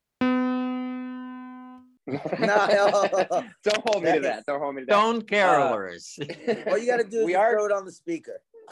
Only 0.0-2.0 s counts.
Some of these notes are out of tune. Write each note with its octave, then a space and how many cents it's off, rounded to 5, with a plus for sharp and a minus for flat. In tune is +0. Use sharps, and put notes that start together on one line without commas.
B3 +40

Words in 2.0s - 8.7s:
No. Don't hold me to Nice. that. Don't hold me to that. Don't carolers. All you got to do is we are throw it on the speaker.